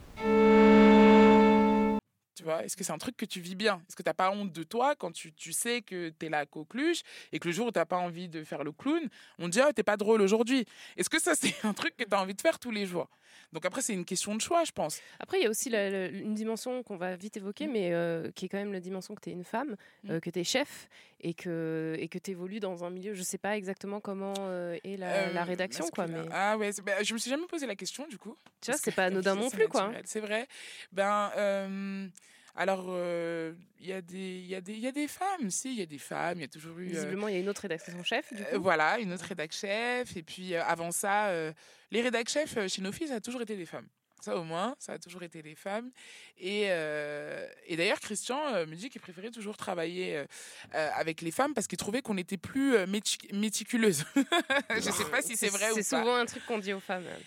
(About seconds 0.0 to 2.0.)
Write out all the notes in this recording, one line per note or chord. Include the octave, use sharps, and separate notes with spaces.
G#3 C#4 A4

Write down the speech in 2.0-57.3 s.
Tu vois, est-ce que c'est un truc que tu vis bien? Est-ce que t'as pas honte de toi quand tu, tu sais que t'es la coqueluche et que le jour où t'as pas envie de faire le clown, on te dit ah t'es pas drôle aujourd'hui? Est-ce que ça c'est un truc que t'as envie de faire tous les jours? Donc après c'est une question de choix, je pense. Après, il y a aussi la- la- une dimension qu'on va vite évoquer, Mm. mais euh, qui est quand même la dimension que tu es une femme, euh, Mm. que tu es chef et que et que tu évolues dans un milieu. Je sais pas exactement comment euh, est la, la Euh, rédaction, quoi, mais Ah ouais, bah, je me suis jamais posé la question du coup. tu vois, c'est que pas anodin non plus, quoi. C'est vrai. Ben, euh, alors, euh, il y, a des- il y, y a des femmes, si, il y a des femmes, il y a toujours eu. euh, Visiblement, il y a une autre rédaction chef, du euh, coup. voilà, une autre rédac chef. Et puis euh, avant ça, euh, les rédac chefs euh, chez nos filles, ça a toujours été des femmes. Ça au moins, ça a toujours été des femmes. Et, euh, et d'ailleurs, Christian euh, me dit qu'il préférait toujours travailler euh, euh, avec les femmes parce qu'il trouvait qu'on était plus euh, méti- méticuleuses. Je sais pas si c'est vrai ou pas. C'est souvent un truc qu'on dit aux femmes.